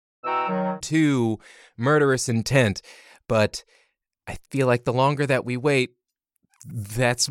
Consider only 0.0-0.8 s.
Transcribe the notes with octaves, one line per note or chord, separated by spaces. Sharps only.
B2 E3 F#4 G5 A#5 E6
D#3 F#3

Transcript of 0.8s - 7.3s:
to murderous intent. But I feel like the longer that we wait, that's